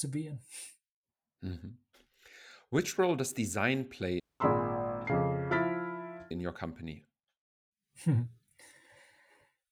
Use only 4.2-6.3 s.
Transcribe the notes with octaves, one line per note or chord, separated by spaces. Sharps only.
G#1 A#2 G#3 B5 C6 E6
F2 C#3 C7
F3 E4 F6 A6 B6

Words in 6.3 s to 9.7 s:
in your company? um,